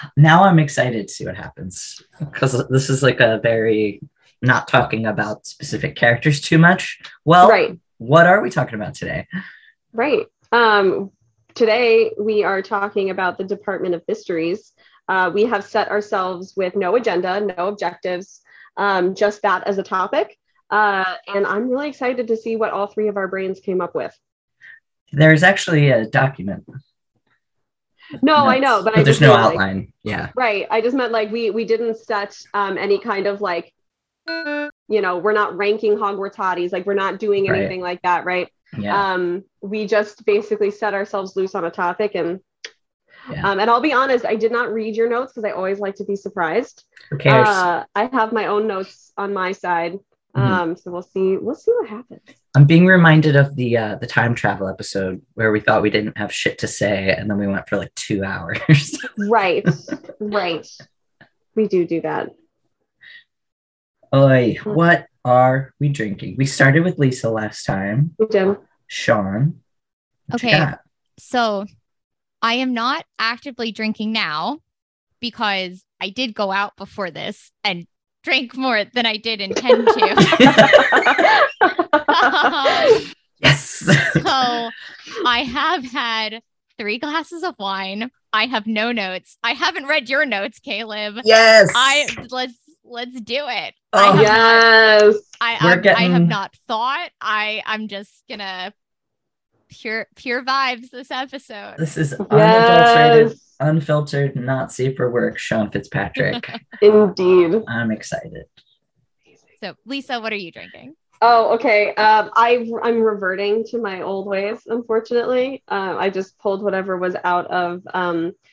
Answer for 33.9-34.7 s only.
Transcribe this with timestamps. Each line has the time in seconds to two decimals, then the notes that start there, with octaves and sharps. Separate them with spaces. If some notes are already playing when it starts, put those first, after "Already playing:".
34.28 E4 F#6
34.45 D4